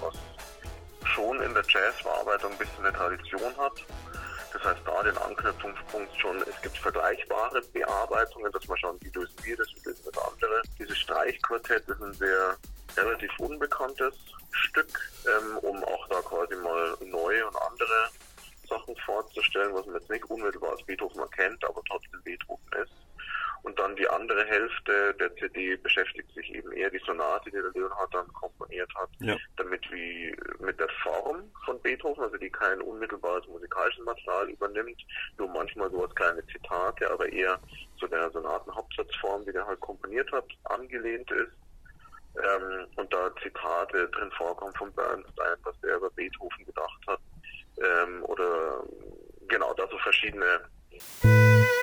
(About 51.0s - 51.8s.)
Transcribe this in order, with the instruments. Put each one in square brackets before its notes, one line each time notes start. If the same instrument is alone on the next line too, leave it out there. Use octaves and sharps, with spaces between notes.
[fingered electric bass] A2 [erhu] B4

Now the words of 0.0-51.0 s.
was schon in der Jazzbearbeitung ein bisschen eine Tradition hat. Das heißt, da den Anknüpfungspunkt schon, es gibt vergleichbare Bearbeitungen, dass man schauen, wie lösen wir das, wie lösen das andere. Dieses Streichquartett ist ein sehr relativ unbekanntes Stück, ähm, um auch da quasi mal neue und andere Sachen vorzustellen, was man jetzt nicht unmittelbar als Beethoven erkennt, aber trotzdem Beethoven ist. Und dann die andere Hälfte der CD beschäftigt sich eben eher die Sonate, die der Leonhard dann komponiert hat, Ja. damit wie mit der Form von Beethoven, also die kein unmittelbares musikalisches Material übernimmt, nur manchmal so als kleine Zitate, aber eher zu der Sonatenhauptsatzform, die der halt komponiert hat, angelehnt ist. Ähm, und da Zitate drin vorkommen von Bernstein, was er über Beethoven gedacht hat. Ähm, oder genau, da so verschiedene,